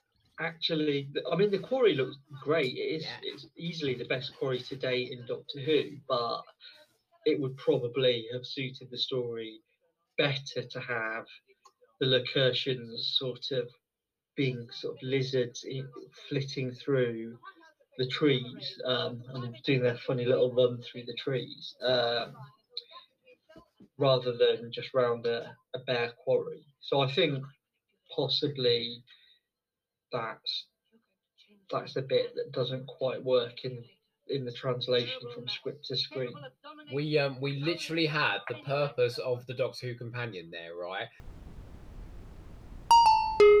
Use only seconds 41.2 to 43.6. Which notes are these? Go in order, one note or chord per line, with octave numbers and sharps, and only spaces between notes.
A#5
A5
G#4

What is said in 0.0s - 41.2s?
actually, I mean, the quarry looks great. It is Yeah. it's easily the best quarry to date in Doctor Who, but it would probably have suited the story better to have the Lakertyans sort of being sort of lizards in, flitting through the trees um, and doing their funny little run through the trees. Um, rather than just round a, a bare quarry. So I think possibly that's that's the bit that doesn't quite work in in the translation from script to screen. We um we literally had the purpose of the Doctor Who companion there, right?